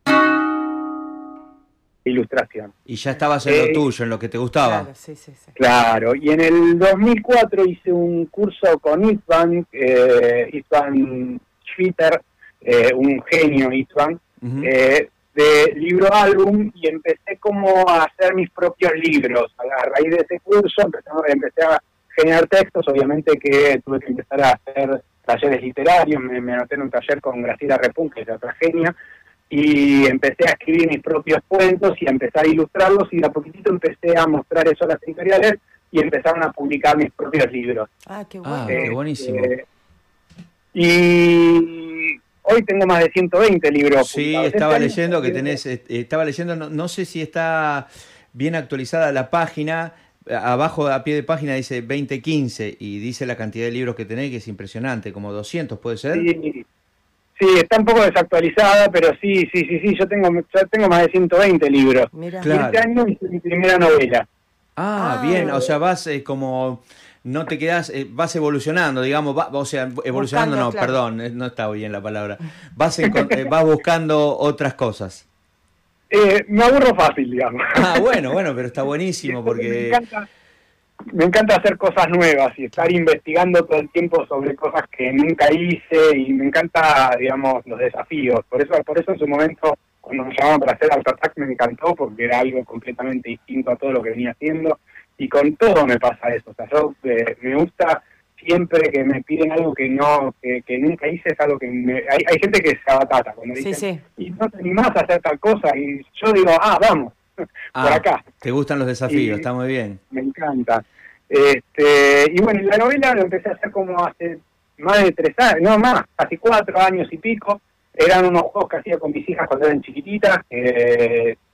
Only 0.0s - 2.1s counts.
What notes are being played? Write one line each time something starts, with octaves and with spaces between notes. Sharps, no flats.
C#4 D#4 F#4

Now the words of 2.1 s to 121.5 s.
ilustración. Y ya estabas en lo eh, tuyo, en lo que te gustaba. Claro, sí, sí, claro. y en el 2004 hice un curso con Istvan, eh, Istvan Schwitter, eh, un genio Istvan, eh, de libro álbum y empecé como a hacer mis propios libros. A raíz de ese curso empecé, empecé a generar textos, obviamente que tuve que empezar a hacer talleres literarios, me, me anoté en un taller con Graciela Repun, que es otra genia, y empecé a escribir mis propios cuentos y a empezar a ilustrarlos y de a poquitito empecé a mostrar eso a las editoriales y empezaron a publicar mis propios libros. Ah, qué, bueno. Ah, qué buenísimo. Eh, y hoy tengo más de 120 libros. Sí, estaba leyendo que tenés, eh, estaba leyendo, no, sé si está bien actualizada la página, abajo a pie de página dice 2015 y dice la cantidad de libros que tenés que es impresionante, como 200 puede ser. Sí, Sí, está un poco desactualizada, pero sí, sí, sí, sí, yo tengo, yo tengo más de 120 libros. Mira. Este año hice mi primera novela. Ah, ah bien, o sea, vas eh, como, no te quedas, eh, vas evolucionando, digamos, o sea, evolucionando no, perdón, eh, no está bien la palabra. Vas, vas buscando otras cosas. me aburro fácil, digamos. Ah, bueno, bueno, pero está buenísimo porque me encanta hacer cosas nuevas y estar investigando todo el tiempo sobre cosas que nunca hice y me encanta, digamos, los desafíos. Por eso, por eso en su momento, cuando me llamaban para hacer Attack me encantó porque era algo completamente distinto a todo lo que venía haciendo y con todo me pasa eso. O sea, yo eh, me gusta siempre que me piden algo que no que, nunca hice es algo que me, hay, hay gente que se abatata cuando dicen sí, y no te animás a hacer tal cosa y yo digo ah vamos por ah, acá. te gustan los desafíos está muy bien. me encanta. Este y bueno la novela lo empecé a hacer como hace más de tres años no más casi cuatro años y pico. Eran unos juegos que hacía con mis hijas cuando eran chiquititas eh,